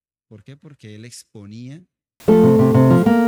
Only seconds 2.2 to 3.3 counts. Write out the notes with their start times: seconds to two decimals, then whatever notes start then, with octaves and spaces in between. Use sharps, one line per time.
2.28 F3 A3 A4
2.43 C3
2.59 C3
2.74 C3
2.90 F3
3.06 A#3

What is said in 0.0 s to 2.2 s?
¿Por qué? Porque él exponía